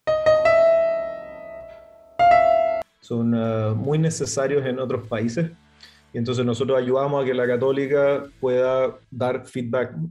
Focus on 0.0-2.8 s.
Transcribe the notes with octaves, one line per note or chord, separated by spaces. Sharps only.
D#5
D#5
E5
F5
E5